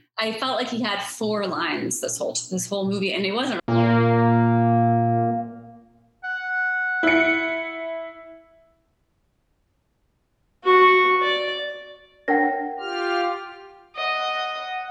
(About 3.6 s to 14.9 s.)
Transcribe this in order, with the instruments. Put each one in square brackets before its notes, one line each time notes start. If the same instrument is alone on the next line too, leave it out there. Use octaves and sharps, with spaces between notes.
[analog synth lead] A#2 [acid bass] A#3
[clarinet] F#5
[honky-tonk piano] E4 C#7
[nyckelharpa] F#4 C#6
D5
[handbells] D4 A#4 C#5 [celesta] F#5 G5 A#6
[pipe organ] F4 G4 F6
[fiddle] D#5 [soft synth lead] F#5